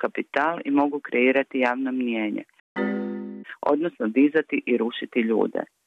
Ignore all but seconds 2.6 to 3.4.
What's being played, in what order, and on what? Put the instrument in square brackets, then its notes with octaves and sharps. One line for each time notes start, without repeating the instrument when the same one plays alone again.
[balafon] G#3 C4 F4 G4 B4 D5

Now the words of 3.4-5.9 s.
odnosno dizati i rušiti ljude.